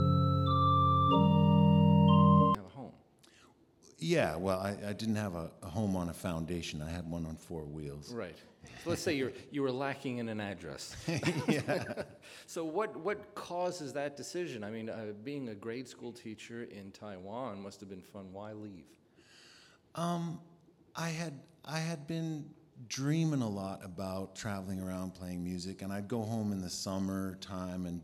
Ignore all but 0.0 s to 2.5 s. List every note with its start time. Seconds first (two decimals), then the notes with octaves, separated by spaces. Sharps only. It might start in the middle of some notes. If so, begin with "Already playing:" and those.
Already playing: F#2 C#3 F3 E6
0.46 D6
1.11 F#2 D#3 G3 A#5
2.08 C6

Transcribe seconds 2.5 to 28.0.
have a home. Yeah, well, I, I didn't have a, a home on a foundation. I had one on four wheels. Right. So let's say you're, you were lacking in an address. so what, what causes that decision? I mean, uh, being a grade school teacher in Taiwan must have been fun. Why leave? Um, I had I had been dreaming a lot about traveling around playing music, and I'd go home in the summer time and